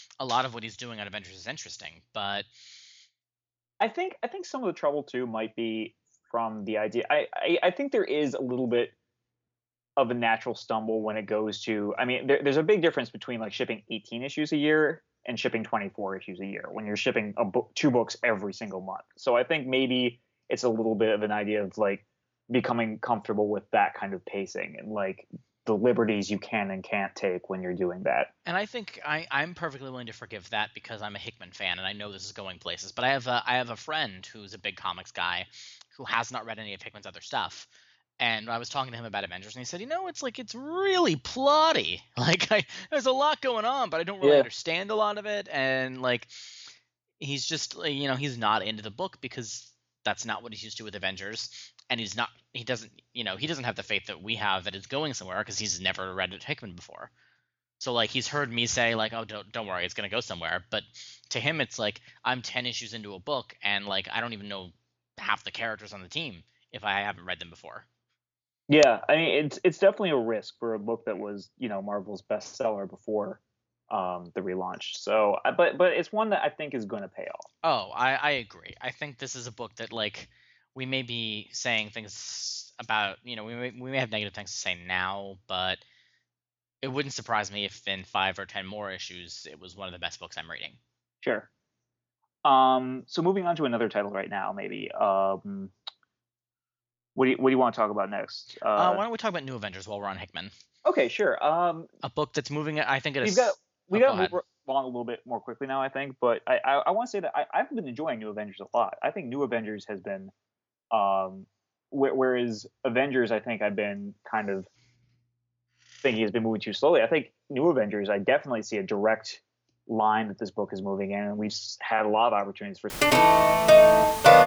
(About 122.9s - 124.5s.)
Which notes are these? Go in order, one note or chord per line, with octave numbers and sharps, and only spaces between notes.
D4
E3 A3 C#4 D#4
D#4
D#3 F#3 B3 D4 F4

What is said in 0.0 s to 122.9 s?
a lot of what he's doing on Avengers is interesting. But I think I think some of the trouble too might be from the idea. I, I, I think there is a little bit of a natural stumble when it goes to. I mean, there, there's a big difference between like shipping 18 issues a year and shipping 24 issues a year when you're shipping a book, two books every single month. So I think maybe it's a little bit of an idea of like becoming comfortable with that kind of pacing and like the liberties you can and can't take when you're doing that. and I think I, I'm perfectly willing to forgive that because I'm a Hickman fan and I know this is going places. But I have a I have a friend who's a big comics guy who has not read any of Hickman's other stuff. And I was talking to him about Avengers, and he said, "You know, it's like it's really plotty. Like, I, there's a lot going on, but I don't really Yeah. understand a lot of it. And like, he's just, you know, he's not into the book because that's not what he's used to with Avengers, and he's not, he doesn't, you know, he doesn't have the faith that we have that it's going somewhere because he's never read Hickman before. So like, he's heard me say like, "Oh, don't don't worry, it's gonna go somewhere," but to him, it's like I'm ten issues into a book, and like I don't even know half the characters on the team if I haven't read them before. Yeah, I mean it's it's definitely a risk for a book that was you know Marvel's bestseller before um, the relaunch. So, but but it's one that I think is going to pay off. Oh, I, I agree. I think this is a book that like we may be saying things about you know we may, we may have negative things to say now, but it wouldn't surprise me if in five or ten more issues it was one of the best books I'm reading. Sure. Um, so moving on to another title right now, maybe. Um, what do you what do you want to talk about next? Uh, Uh, why don't we talk about New Avengers while we're on Hickman? okay, sure. Um, A book that's moving. I think it is. we've got we oh, got go to move ahead. along a little bit more quickly now, I think. But I I, I want to say that I, I've been enjoying New Avengers a lot. I think New Avengers has been um whereas Avengers, I think I've been kind of thinking has been moving too slowly. I think New Avengers, I definitely see a direct line that this book is moving in, and we've had a lot of opportunities for